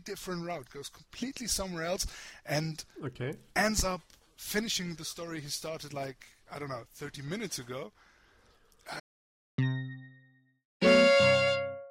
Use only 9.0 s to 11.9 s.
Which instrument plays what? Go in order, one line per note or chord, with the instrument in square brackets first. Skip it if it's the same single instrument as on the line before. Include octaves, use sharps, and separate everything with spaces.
[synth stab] C3 A#6
[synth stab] F#3 A3 B3 [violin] C#5 F5
[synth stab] G2 C3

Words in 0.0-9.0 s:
different route, goes completely somewhere else, and Okay. ends up finishing the story he started like I don't know 30 minutes ago. Uh,